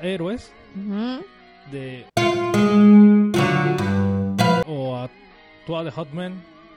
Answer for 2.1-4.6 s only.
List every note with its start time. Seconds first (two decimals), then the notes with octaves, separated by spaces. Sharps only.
2.17 F4
2.54 G#3
3.34 D3 F#3 F4
3.78 G2
4.38 F3 B4 F5